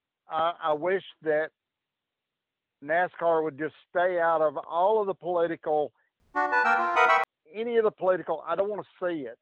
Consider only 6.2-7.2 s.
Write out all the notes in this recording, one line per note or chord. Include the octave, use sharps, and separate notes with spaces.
D4 F#4
B4 A5
A#3 A#4 G5 E6
F4
A#4 B4 E5 F#5 B5 D#6
E5 G5 B5 C#6 E6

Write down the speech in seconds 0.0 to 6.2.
I, I wish that NASCAR would just stay out of all of the political,